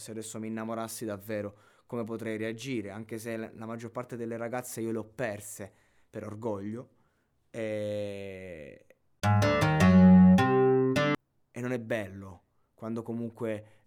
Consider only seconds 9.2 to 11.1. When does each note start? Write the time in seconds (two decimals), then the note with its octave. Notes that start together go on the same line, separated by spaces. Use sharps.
9.23 G#2
9.42 D2 D3
9.61 D#2 D#3
9.80 F#2 F#3
10.38 C3 C4
10.96 D3 D4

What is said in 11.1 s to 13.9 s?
e non è bello quando comunque